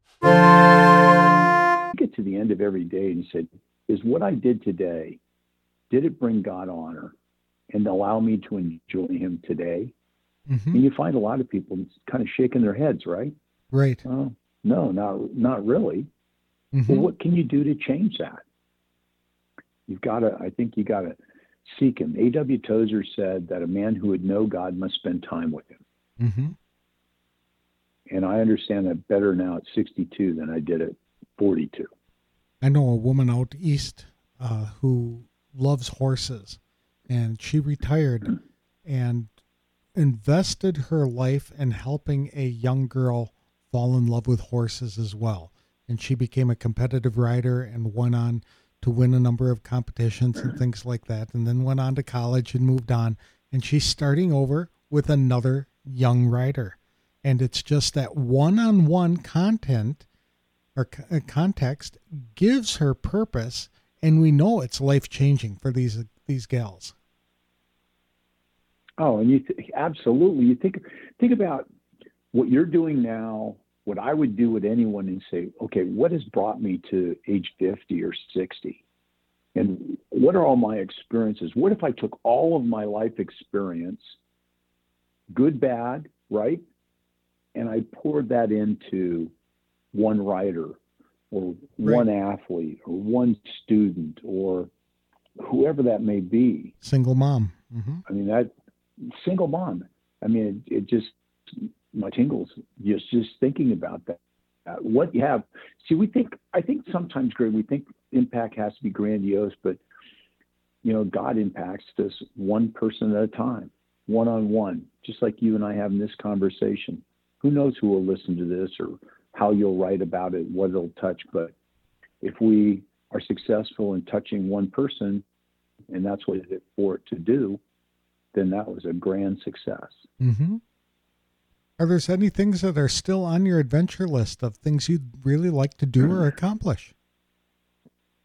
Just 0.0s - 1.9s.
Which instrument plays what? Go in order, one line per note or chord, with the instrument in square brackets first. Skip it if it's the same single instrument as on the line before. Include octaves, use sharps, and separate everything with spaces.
[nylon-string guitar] D3 F3 [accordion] F4 [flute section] A4 C5 C6